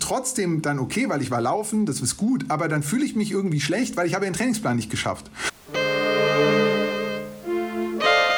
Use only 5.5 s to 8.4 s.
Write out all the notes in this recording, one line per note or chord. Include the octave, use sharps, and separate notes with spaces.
D3 G#3 C5 D#5
A3 F4
A4 C5 D5 D#5 F5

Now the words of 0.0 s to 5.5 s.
trotzdem dann okay, weil ich war laufen, das ist gut, aber dann fühle ich mich irgendwie schlecht, weil ich habe den Trainingsplan nicht geschafft.